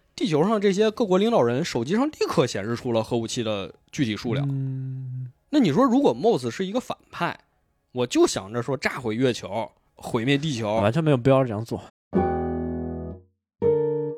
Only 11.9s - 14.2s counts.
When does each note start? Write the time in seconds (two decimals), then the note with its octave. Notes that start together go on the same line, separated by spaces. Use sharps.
12.13 E2 G#3 B3 F#4 G5
13.62 D3 A4 A#4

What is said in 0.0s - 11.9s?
地球上这些各国领导人手机上立刻显示出了核武器的具体数量。嗯，那你说，如果 Moss 是一个反派，我就想着说炸毁月球、毁灭地球，完全没有必要这样做。